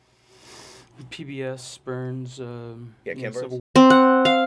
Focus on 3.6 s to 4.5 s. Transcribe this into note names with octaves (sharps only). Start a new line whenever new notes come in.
C4
F#5
F5